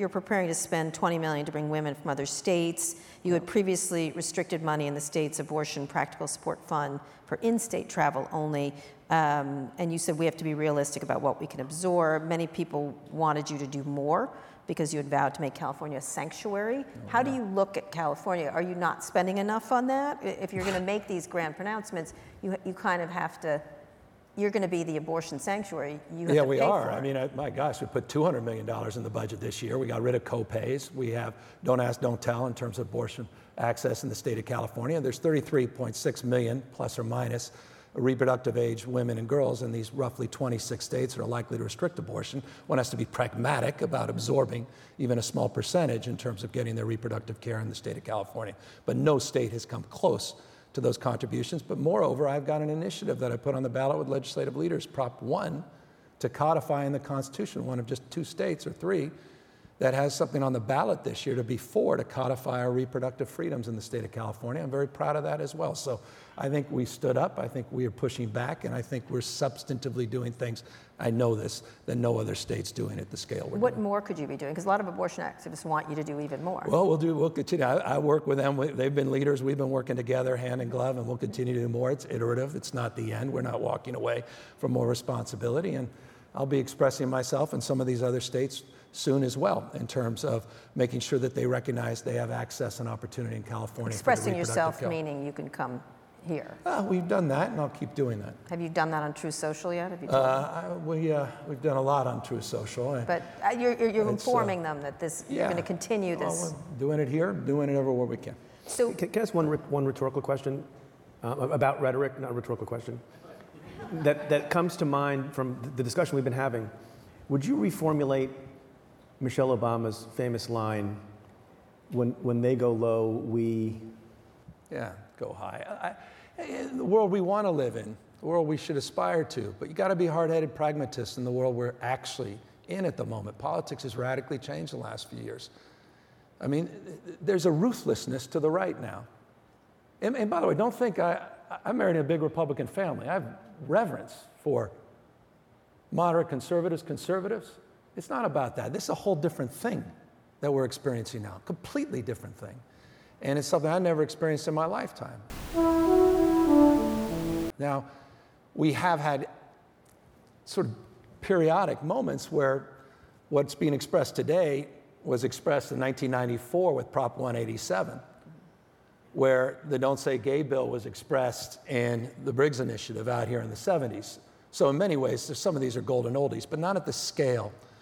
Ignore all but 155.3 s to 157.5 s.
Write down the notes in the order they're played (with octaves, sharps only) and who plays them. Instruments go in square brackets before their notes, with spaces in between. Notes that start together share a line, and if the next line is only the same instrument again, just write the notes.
[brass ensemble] E4
F#4
E4
D4
A3
E3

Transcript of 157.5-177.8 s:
Now, we have had sort of periodic moments where what's being expressed today was expressed in 1994 with Prop 187, where the Don't Say Gay bill was expressed in the Briggs Initiative out here in the 70s. So, in many ways, some of these are golden oldies, but not at the scale